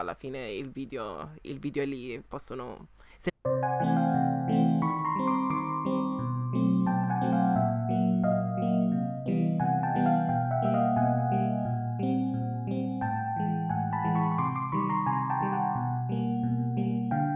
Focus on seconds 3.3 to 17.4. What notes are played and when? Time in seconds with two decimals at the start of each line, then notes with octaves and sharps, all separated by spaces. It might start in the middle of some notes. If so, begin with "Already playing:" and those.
3.45 C3 C5 D5
3.63 F#5 G#5
3.80 E3 A3 C4 F#5 G#5
3.96 F5 G5
4.14 C3
4.48 E3 A3 C4
4.82 D#3 B5 C#6
5.05 A#5 C6
5.16 G3 C4
5.27 C6 D6
5.50 D#3 C6 D6
5.85 G3 C4
6.19 B2
6.53 F#3 A3 C4
6.86 B2 G5 A5
7.04 G5
7.10 F#5 G#5
7.21 F#3 A3 C4
7.32 F5 G5
7.55 A#2 E5 F#5
7.89 F#3 A#3
8.23 A#2 D#5 F5
8.57 F#3 A#3
8.92 C3
9.26 E3 G3 B3
9.60 C3 F#5 G#5
9.83 G5 A5
9.95 E3 G3 B3
10.05 F5 G5
10.29 B2 F5 G5
10.51 E5 F#5
10.62 G3 A#3 E5
10.74 D#5 F5
10.96 B2 F#5 G#5
11.32 G3 A#3
11.65 A#2
11.99 G3 C4
12.34 A#2
12.67 G3 C4
13.01 A2 G5 A5
13.36 E3 G#3
13.69 A2 F#5 G#5
13.93 A5 B5
14.04 E3 G#3
14.15 B5 C#6
14.32 C#6
14.38 C3 C6 D6
14.55 C6 D6
14.72 D#3 G3 B5 C#6
14.89 A#5 C6
15.06 C3 G#5 A#5
15.30 G5 A5
15.41 D#3 G3
15.53 F#5 G#5
15.75 B2
16.09 G3 A#3
16.43 B2
16.77 G3 A#3
17.11 D3 F5 G5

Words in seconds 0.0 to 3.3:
alla fine il video, il video è lì, possono, se